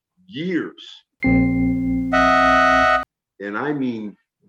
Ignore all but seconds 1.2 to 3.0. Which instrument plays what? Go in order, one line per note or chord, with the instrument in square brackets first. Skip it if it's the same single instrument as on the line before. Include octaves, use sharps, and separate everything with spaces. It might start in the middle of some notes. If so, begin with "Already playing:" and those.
[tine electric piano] A#1 C4 C7
[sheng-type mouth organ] D#5 E5 F#5